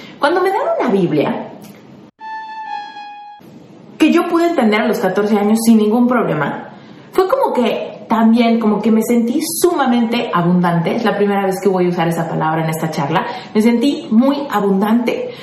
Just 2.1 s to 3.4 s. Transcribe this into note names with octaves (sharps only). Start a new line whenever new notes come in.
A5
G#5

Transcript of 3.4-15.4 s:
que yo pude entender a los 14 años sin ningún problema, fue como que también como que me sentí sumamente abundante, es la primera vez que voy a usar esa palabra en esta charla, me sentí muy abundante.